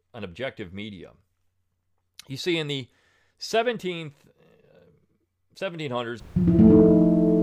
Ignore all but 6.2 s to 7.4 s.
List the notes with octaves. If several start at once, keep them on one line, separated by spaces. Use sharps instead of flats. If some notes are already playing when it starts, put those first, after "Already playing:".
F3
E4
A3
D#4